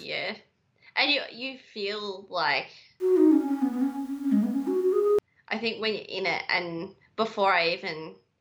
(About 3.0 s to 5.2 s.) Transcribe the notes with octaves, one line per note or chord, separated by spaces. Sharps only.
F#4
D#4
C#4
C#4
B3
B3
C#4
C#4
C#4
G#3
B3
C#4
F#4
F#4
G#4
G#4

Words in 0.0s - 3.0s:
Yeah. And you you feel like